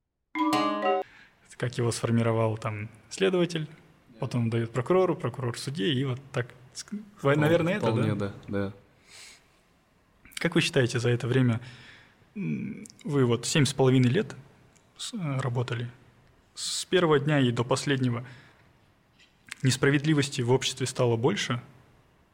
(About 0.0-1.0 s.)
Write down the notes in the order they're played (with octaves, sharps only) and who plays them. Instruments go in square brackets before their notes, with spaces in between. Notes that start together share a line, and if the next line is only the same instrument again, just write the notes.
[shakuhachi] D4 [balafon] D#4 B5
[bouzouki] G#3 [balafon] F#5
[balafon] G4 C#5 [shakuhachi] F#5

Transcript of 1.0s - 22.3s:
как его сформировал там следователь, потом дает прокурору, прокурор судье, и вот так. Наверное, Вполне, это, да? да, да. Как вы считаете, за это время вы вот семь с половиной лет э, работали, с первого дня и до последнего несправедливости в обществе стало больше?